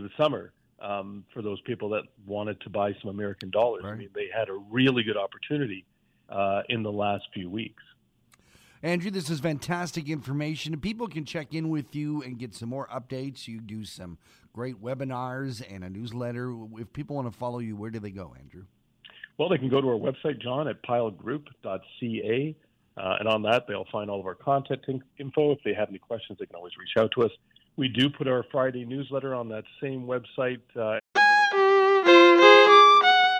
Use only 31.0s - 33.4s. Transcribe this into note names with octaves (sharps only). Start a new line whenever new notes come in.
G#5
G4
F4 C5
G#4 C5
D6
F#5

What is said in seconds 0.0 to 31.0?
the summer. Um, for those people that wanted to buy some American dollars, I mean, they had a really good opportunity uh, in the last few weeks. Andrew, this is fantastic information. People can check in with you and get some more updates. You do some great webinars and a newsletter. If people want to follow you, where do they go, Andrew? Well, they can go to our website, John, at pylegroup.ca. Uh, and on that, they'll find all of our content in- info. If they have any questions, they can always reach out to us. We do put our Friday newsletter on that same website. Uh,